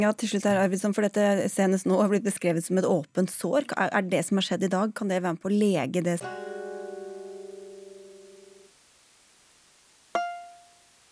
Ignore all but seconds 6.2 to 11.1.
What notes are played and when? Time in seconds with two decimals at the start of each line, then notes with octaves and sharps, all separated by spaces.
6.21 G3 G#3 F#4
10.15 F5